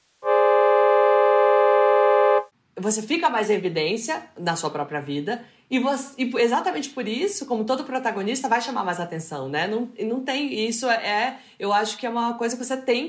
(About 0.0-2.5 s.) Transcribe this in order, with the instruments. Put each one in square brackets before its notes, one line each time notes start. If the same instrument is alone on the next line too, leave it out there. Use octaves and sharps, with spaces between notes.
[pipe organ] G#4 C5 D5